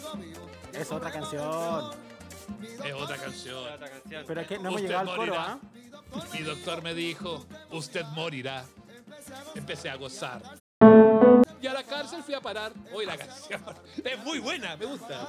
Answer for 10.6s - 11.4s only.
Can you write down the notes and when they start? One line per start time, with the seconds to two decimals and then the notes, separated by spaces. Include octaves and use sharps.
10.81 A3
11.21 B3